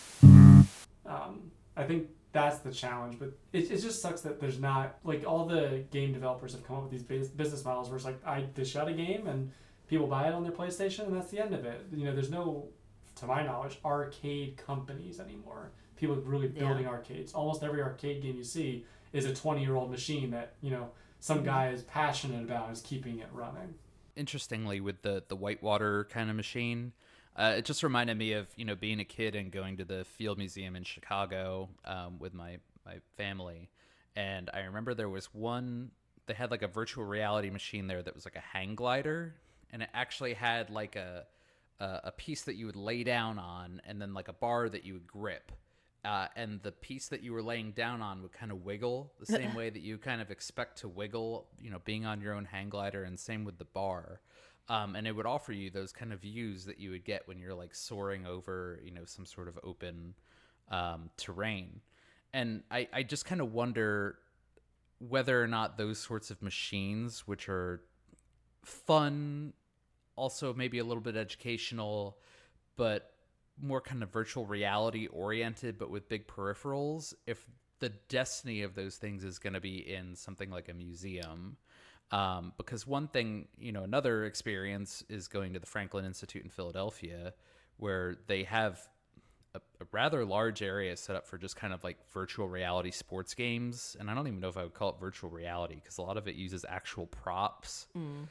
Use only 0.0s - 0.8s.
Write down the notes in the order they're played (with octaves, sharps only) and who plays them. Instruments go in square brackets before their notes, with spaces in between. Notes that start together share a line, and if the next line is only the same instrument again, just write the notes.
[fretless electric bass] G1 G2 C#3